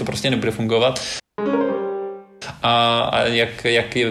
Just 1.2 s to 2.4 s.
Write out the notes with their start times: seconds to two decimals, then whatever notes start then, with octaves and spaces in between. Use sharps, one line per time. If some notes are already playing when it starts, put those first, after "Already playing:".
1.38 G#3
1.46 C#4
1.53 A#4
1.61 C5
1.68 G3